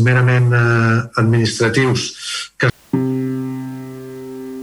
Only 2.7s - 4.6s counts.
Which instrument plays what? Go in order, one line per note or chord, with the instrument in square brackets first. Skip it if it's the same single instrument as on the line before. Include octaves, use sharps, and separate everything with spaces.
[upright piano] C3